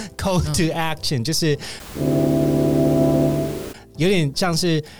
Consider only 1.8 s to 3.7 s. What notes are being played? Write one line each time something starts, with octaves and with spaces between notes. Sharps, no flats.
G#1 D2 C3 E4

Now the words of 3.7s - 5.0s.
有点像是